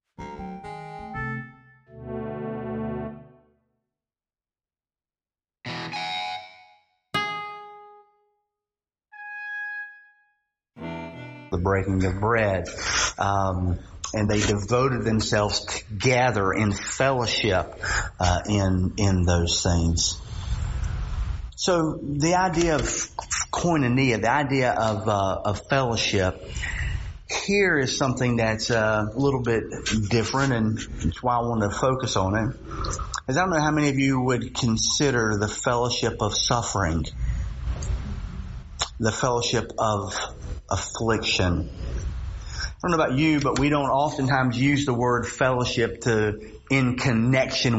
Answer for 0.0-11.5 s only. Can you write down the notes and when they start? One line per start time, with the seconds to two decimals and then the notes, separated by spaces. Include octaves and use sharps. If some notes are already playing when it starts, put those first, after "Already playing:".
0.19 D2 F#3 G#3 A#5
0.38 F#3 G5
0.64 D#3 G#3
0.99 A3
1.14 C3 A3 A4
1.89 D2 B2 A3
5.66 B2 E3
5.93 F#5 G#5
7.14 G#4
9.12 G#5
10.77 E2 D4
11.15 B2 D4